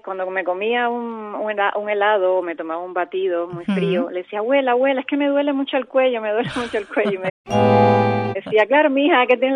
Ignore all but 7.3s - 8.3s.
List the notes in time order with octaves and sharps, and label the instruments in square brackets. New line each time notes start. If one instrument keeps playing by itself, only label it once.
[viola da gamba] A2 G4 [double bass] G#3 B3 [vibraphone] F5 G#5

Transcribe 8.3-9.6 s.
decía claro mija que tiene